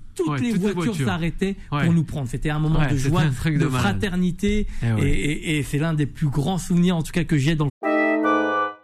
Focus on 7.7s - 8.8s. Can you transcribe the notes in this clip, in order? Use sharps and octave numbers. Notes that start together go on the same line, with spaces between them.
A3 D#4 G4 D#5 E5
G#2 B4 D6